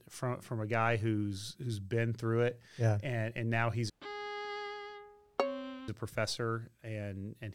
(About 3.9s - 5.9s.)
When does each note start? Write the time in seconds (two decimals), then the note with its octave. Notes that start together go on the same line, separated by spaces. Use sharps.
4.02 G#4
5.40 C4 C#5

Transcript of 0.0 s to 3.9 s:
from from a guy who's who's been through it, Yeah. and and now he's